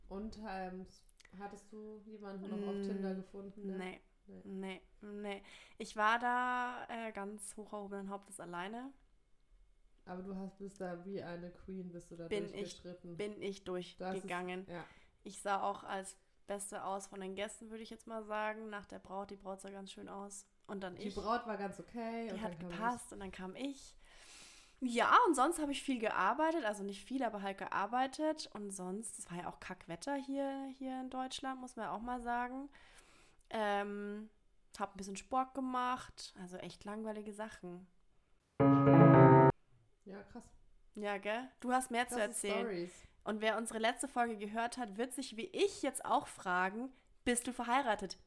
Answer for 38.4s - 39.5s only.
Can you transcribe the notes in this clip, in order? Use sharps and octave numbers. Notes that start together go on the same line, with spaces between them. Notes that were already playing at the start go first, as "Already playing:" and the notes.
C#3
C#3
E3
C#3
C3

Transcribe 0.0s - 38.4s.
Und ähm, hattest du jemanden noch auf Tinder gefunden? ne? Nee, Nee. nee, nee. Ich war da äh, ganz hoch erhobenen Hauptes alleine. Aber du hast, bist da wie eine Queen, bist du da Bin ich- durchgestritten. Bin ich hast es- durchgegangen. Ja. Ich sah auch als Beste aus von den Gästen, würde ich jetzt mal sagen. Nach der Braut, die Braut sah ganz schön aus. Und dann Die ich. Braut war ganz okay. Die und hat gepasst und dann kam ich. Ja, und sonst habe ich viel gearbeitet, also nicht viel, aber halt gearbeitet. Und sonst, es war ja auch Kackwetter hier, hier in Deutschland, muss man ja auch mal sagen. Ähm, hab ein bisschen Sport gemacht, also echt langweilige Sachen.